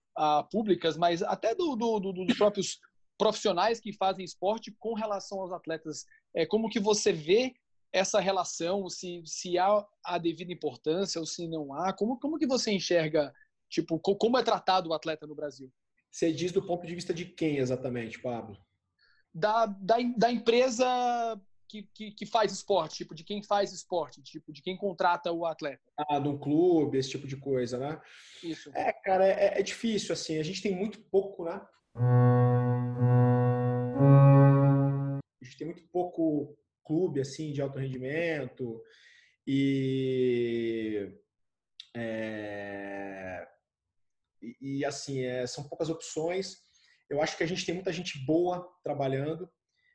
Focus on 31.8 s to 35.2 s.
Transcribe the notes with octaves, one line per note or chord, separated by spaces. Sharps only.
B2
B2
C#3